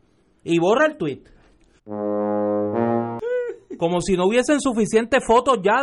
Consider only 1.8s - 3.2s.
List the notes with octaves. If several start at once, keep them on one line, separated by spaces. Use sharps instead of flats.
G#2
A#2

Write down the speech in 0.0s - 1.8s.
y borra el tweet.